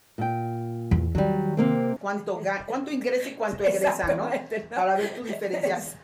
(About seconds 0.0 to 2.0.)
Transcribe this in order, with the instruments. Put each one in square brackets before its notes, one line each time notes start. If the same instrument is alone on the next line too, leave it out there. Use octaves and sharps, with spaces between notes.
[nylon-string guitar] A#2 G5
[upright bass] E2
[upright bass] D#3 [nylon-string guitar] F#3 G3
[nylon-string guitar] C3 A#3 C4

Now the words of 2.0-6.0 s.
¿Cuánto, cuánto ingresa y cuánto egresa, no? ¿no? Para ver tu diferencia.